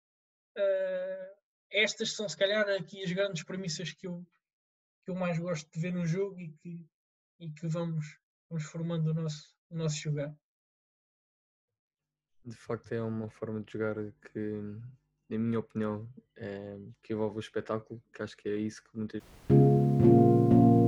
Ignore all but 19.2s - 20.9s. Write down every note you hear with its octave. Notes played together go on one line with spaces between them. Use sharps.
C#3 G#3 B3 F4 G#4
A#2 F3 A#3 C#4 F4
A#2 F3 A#3 C#4 F4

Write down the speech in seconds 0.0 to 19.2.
uh, estas são se calhar aqui as grandes premissas que eu, que eu mais gosto de ver no jogo e que, e que vamos, vamos formando o nosso, o nosso jogar. De facto é uma forma de jogar que, na minha opinião, é, que envolve o espetáculo, que acho que é isso que muitas